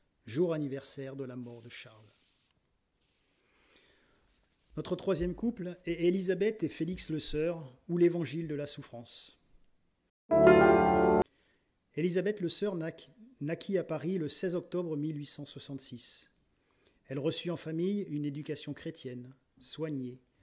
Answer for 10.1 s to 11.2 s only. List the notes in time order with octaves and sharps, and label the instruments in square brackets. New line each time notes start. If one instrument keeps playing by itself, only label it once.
[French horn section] D2 D3 F#3 A3 [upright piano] E4
[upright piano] F4
G4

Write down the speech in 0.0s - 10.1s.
jour anniversaire de la mort de Charles. Notre troisième couple est Élisabeth et Félix Le Sœur, ou l'Évangile de la souffrance.